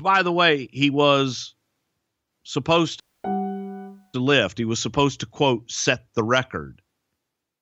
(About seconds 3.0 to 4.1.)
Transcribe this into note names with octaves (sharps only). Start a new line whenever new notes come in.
G3 F#5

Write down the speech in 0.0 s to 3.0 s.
by the way, he was supposed